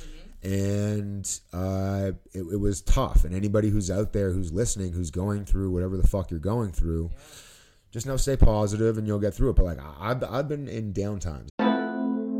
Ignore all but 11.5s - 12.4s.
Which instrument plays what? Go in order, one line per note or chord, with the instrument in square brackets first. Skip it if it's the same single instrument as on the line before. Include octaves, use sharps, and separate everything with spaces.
[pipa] F3 B3 E4 B4 [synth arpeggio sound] A3 C4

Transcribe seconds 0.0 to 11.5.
and uh, it, it, was tough. And anybody who's out there who's listening, who's going through whatever the fuck you're going through, yeah. just know stay positive and you'll get through it. But like I've I've been in down times.